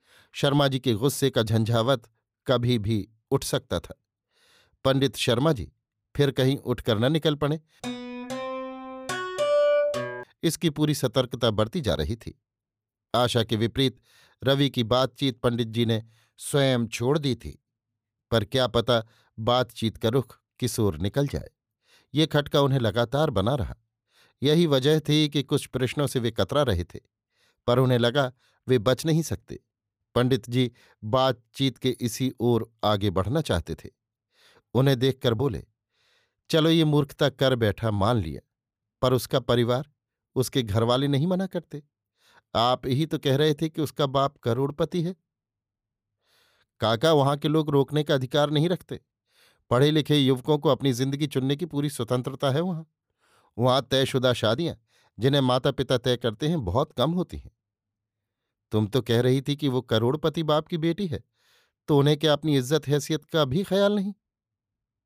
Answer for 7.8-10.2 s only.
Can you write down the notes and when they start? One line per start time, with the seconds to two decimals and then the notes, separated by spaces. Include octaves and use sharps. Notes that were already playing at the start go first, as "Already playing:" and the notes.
7.84 B3
8.30 C4
9.09 F#4
9.38 D4
9.94 B2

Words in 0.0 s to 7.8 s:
शर्मा जी के गुस्से का झंझावत कभी भी उठ सकता था। पंडित शर्मा जी फिर कहीं उठकर न निकल पड़े,